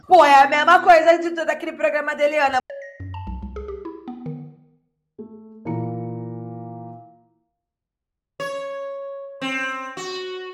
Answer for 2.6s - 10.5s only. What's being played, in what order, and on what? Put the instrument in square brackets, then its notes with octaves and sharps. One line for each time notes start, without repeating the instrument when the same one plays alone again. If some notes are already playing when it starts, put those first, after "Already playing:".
[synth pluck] C#5
A#6
F#2
A5
B1
C2
G#4
G4
E4
B3
D#3
[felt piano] A3
A#2 E3 A#5 C#7
[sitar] C#5
C4
F#4